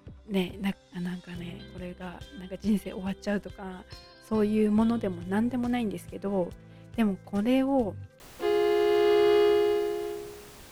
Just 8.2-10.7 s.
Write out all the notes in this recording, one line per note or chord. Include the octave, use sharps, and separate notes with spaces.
F4 G#4